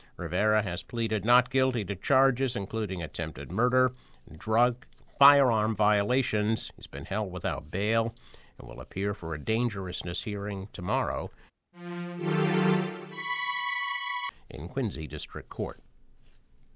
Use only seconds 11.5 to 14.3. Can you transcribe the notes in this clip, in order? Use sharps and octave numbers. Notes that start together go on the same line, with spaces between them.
F3
D#3 F#3 F4 G4 A4
B5 C#6 B6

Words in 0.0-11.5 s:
Rivera has pleaded not guilty to charges including attempted murder, drug, firearm violations. He's been held without bail and will appear for a dangerousness hearing tomorrow